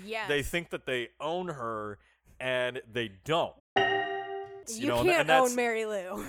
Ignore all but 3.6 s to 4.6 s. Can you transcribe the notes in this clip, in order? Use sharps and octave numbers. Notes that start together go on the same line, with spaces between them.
G4 F5 A#6 F7